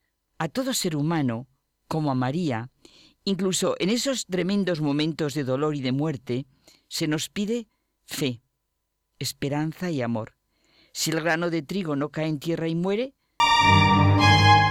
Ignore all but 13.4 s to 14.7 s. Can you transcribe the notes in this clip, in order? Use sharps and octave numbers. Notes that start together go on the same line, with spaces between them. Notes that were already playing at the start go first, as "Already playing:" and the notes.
Already playing: A#5 D6
G2 D#3
G2 D3
G#2 D#3 G#5 C6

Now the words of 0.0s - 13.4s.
A todo ser humano, como a María, incluso en esos tremendos momentos de dolor y de muerte, se nos pide fe, esperanza y amor. Si el grano de trigo no cae en tierra y muere,